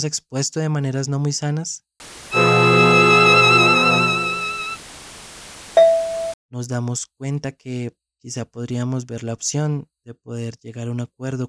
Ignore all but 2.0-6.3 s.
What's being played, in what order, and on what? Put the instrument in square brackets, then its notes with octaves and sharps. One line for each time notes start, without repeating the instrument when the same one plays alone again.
[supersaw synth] B2 F3 E7 [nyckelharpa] G#4 [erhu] E6
[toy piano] E5